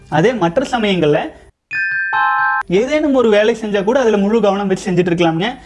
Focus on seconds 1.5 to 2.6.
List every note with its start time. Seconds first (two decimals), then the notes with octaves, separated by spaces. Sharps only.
1.71 G6 A6 D#7
1.91 G6
2.13 G#5 A5 C6 E6 G6
2.38 G6